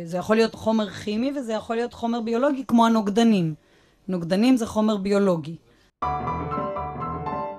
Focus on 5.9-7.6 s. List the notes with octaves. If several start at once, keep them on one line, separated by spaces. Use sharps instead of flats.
D2 B5 D6
E1
B5 D6
D3
C6 E6
G3
D2 B5 D6
E1
C6 E6
D3
A5 C6
G3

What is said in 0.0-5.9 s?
זה יכול להיות חומר כימי וזה יכול להיות חומר ביולוגי כמו הנוגדנים. נוגדנים זה חומר ביולוגי.